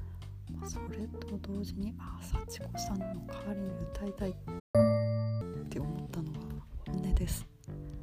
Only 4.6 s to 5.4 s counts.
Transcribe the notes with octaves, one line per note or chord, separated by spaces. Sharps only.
A2 D5